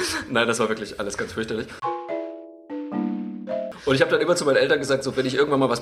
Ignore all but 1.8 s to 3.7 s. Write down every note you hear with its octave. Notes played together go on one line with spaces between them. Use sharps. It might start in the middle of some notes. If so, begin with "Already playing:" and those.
F4 A#4 B4 G#5 C6 C#6
E4 G#4 D5 E5
D4 B4
G3 A#3 B3 D4 E4
C5 D#5 E5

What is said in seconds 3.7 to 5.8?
Und ich habe dann immer zu meinen Eltern gesagt, so wenn ich irgendwann mal was